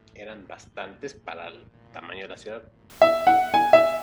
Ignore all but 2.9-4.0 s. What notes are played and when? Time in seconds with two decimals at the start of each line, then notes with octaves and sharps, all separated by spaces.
3.01 E5
3.27 F#5
3.54 G#5
3.73 E5